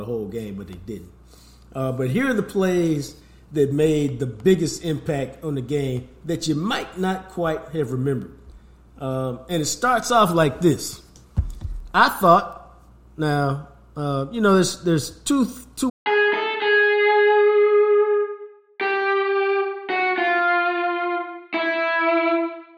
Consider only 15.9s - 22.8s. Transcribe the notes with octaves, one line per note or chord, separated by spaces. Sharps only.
G#4
A4
G#4
G4
F#4
F4
E4